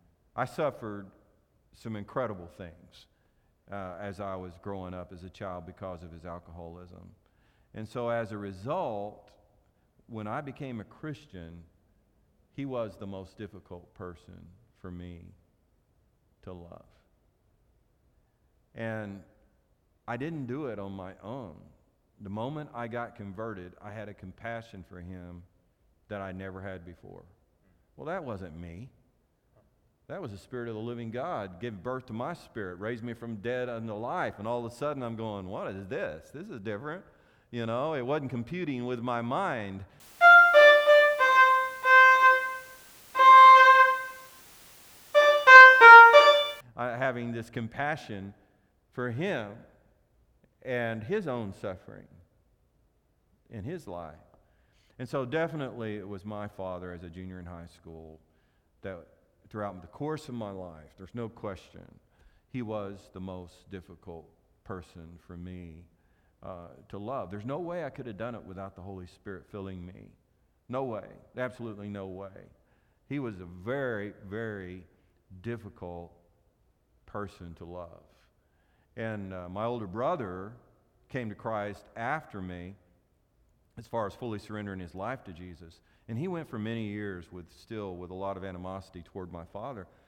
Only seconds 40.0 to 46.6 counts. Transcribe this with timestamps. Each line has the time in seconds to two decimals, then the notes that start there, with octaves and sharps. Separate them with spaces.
40.21 F5
40.54 D5
40.87 D5
41.20 C5
41.86 C5
43.17 C5
45.15 D5
45.47 C5
45.81 A#4
46.13 D5